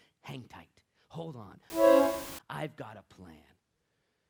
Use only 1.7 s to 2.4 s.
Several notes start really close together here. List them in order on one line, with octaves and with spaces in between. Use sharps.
E4 C#5 C5 C#4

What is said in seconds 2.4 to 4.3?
I've got a plan.